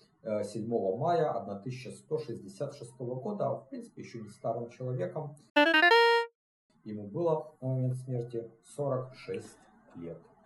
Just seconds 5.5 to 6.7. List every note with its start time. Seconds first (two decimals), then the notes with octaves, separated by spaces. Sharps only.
5.57 D4
5.65 E4
5.74 D#4
5.82 F4
5.91 A#4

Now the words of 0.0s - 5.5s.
7 мая 1166 года, а в принципе еще не старым человеком.